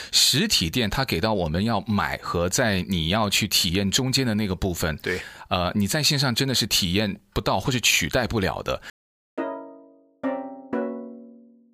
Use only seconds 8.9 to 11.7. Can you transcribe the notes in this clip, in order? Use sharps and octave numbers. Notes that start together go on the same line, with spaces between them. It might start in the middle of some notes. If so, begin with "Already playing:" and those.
C#4 E4 A#4 D#5
C4 C#4 D5 E5 A#5
A#3 C#4 F#4 B4 E5